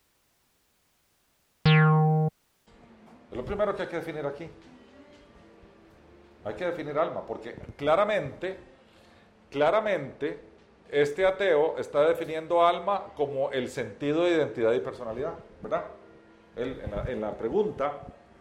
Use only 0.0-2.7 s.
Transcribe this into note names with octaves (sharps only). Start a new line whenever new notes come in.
D#3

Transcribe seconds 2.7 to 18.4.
Es lo primero que hay que definir aquí. Hay que definir alma, porque claramente, claramente, este ateo está definiendo alma como el sentido de identidad y personalidad, ¿verdad? Él en la, pregunta